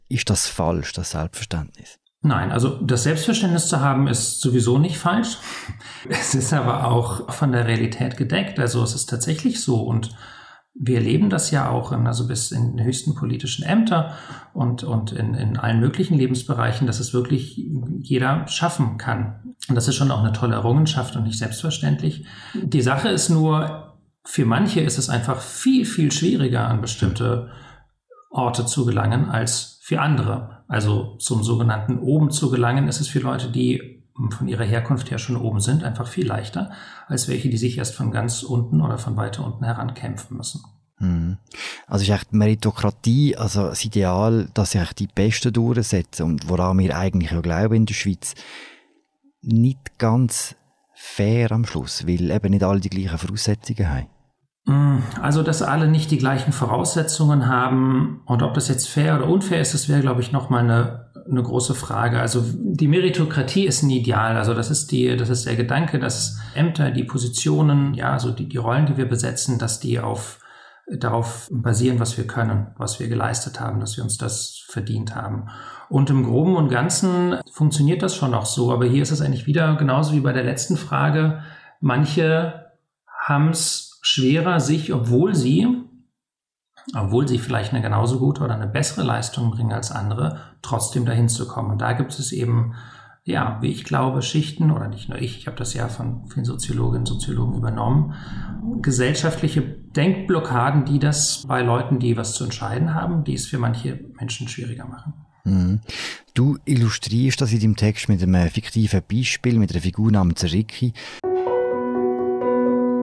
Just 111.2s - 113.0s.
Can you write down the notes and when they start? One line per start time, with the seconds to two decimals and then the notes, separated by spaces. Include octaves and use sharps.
111.24 F#4
111.47 B4
111.71 B3
111.95 F#4
112.19 F#4
112.41 B3
112.66 B3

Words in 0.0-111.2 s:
Ist das falsch, das Selbstverständnis? Nein, also das Selbstverständnis zu haben ist sowieso nicht falsch. Es ist aber auch von der Realität gedeckt. Also es ist tatsächlich so und wir erleben das ja auch, also bis in den höchsten politischen Ämter und, und in, in allen möglichen Lebensbereichen, dass es wirklich jeder schaffen kann. Und das ist schon auch eine tolle Errungenschaft und nicht selbstverständlich. Die Sache ist nur, für manche ist es einfach viel, viel schwieriger, an bestimmte Orte zu gelangen als für andere. Also zum sogenannten Oben zu gelangen ist es für Leute, die von ihrer Herkunft her schon oben sind, einfach viel leichter, als welche, die sich erst von ganz unten oder von weiter unten herankämpfen müssen. Hm. Also ist echt Meritokratie, also das Ideal, dass sich die Besten durchsetzen und woran wir eigentlich auch glauben in der Schweiz, nicht ganz fair am Schluss, weil eben nicht alle die gleichen Voraussetzungen haben. Hm, also, dass alle nicht die gleichen Voraussetzungen haben und ob das jetzt fair oder unfair ist, das wäre, glaube ich, nochmal eine eine große Frage. Also die Meritokratie ist ein Ideal. Also das ist die, das ist der Gedanke, dass Ämter, die Positionen, ja, also die, die Rollen, die wir besetzen, dass die auf darauf basieren, was wir können, was wir geleistet haben, dass wir uns das verdient haben. Und im Groben und Ganzen funktioniert das schon auch so. Aber hier ist es eigentlich wieder genauso wie bei der letzten Frage. Manche haben es schwerer, sich, obwohl sie obwohl sie vielleicht eine genauso gute oder eine bessere Leistung bringen als andere, trotzdem dahin zu kommen. Und da gibt es eben, ja, wie ich glaube, Schichten, oder nicht nur ich, ich habe das ja von vielen Soziologinnen und Soziologen übernommen, gesellschaftliche Denkblockaden, die das bei Leuten, die was zu entscheiden haben, die es für manche Menschen schwieriger machen. Mhm. Du illustrierst das in deinem Text mit einem fiktiven Beispiel, mit einer Figur namens Ricky.